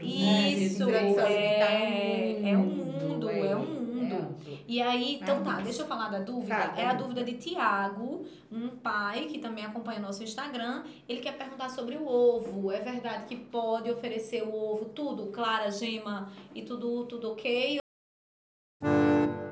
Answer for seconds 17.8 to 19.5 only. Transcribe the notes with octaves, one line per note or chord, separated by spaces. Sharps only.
G2 A#2 D3 D4